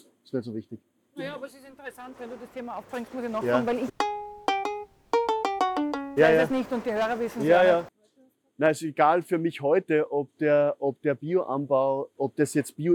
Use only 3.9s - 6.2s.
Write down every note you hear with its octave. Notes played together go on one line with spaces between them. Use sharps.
G#4
G4
G#4
A#4
A4
G4
F#4
D4
C#4